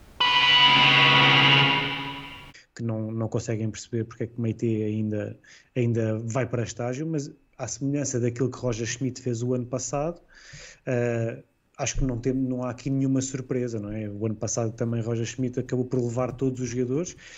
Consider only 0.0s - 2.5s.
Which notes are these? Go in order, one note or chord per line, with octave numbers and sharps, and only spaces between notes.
C#3 B4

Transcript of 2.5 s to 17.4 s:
que não, não conseguem perceber porque é que Meite ainda, ainda vai para estágio, mas à semelhança daquilo que Roger Schmidt fez o ano passado, uh, acho que não, tem, não há aqui nenhuma surpresa, não é? O ano passado também Roger Schmidt acabou por levar todos os jogadores